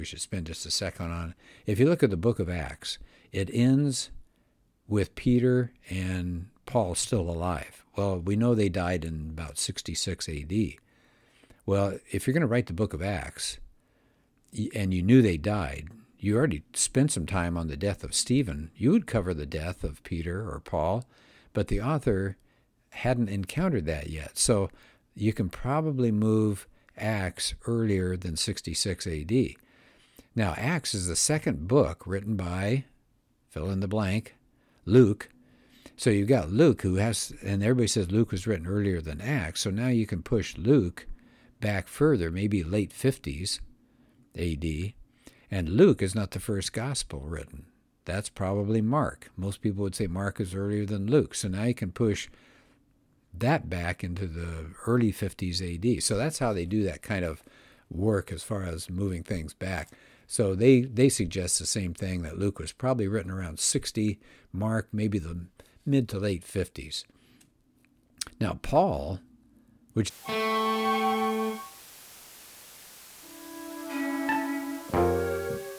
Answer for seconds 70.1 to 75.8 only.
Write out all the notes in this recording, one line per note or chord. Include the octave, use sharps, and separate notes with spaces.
A3 G5 C#6
D4 E4
C#4
A5
F2 G4 A#4 C#5